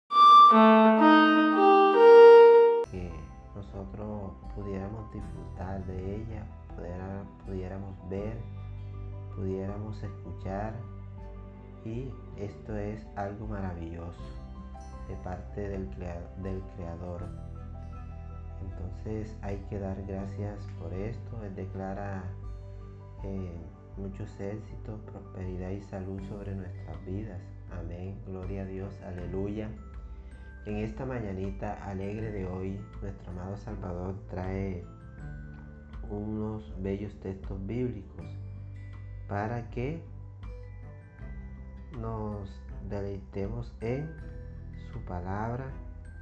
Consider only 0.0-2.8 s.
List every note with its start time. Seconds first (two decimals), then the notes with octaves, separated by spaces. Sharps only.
0.13 D6
0.53 A3
0.98 D#4
1.53 G4
1.96 A#4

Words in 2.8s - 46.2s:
que nosotros pudiéramos disfrutar de ella, pudiéramos ver, pudiéramos escuchar y esto es algo maravilloso de parte del, del Creador. Entonces hay que dar gracias por esto. Él declara eh, muchos éxitos, prosperidad y salud sobre nuestras vidas. Amén. Gloria a Dios. Aleluya. En esta mañanita alegre de hoy, nuestro amado Salvador trae unos bellos textos bíblicos para que nos deleitemos en su palabra